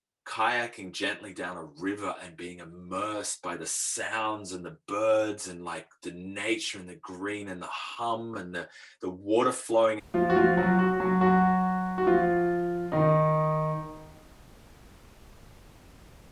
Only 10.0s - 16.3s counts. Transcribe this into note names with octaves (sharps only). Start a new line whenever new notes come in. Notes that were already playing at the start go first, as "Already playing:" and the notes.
F3 F4
F#4
F3 F4
F#3 F#4
F#4
F#3 F#4
F#3 F#4
F#4
F3 F4
D#3 D#4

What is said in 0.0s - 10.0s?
kayaking gently down a river and being immersed by the sounds and the birds and like the nature and the green and the hum and the the water flowing